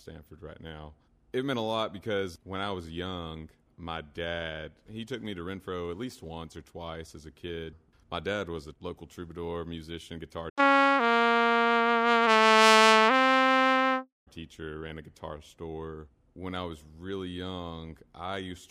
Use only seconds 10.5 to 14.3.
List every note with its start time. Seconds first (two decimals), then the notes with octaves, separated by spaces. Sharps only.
10.59 C#4
11.00 A#3
12.27 A3
13.10 C4